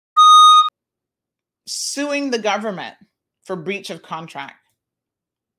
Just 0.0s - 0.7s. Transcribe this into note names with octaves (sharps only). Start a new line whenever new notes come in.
D#6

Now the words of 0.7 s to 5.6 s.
suing the government for breach of contract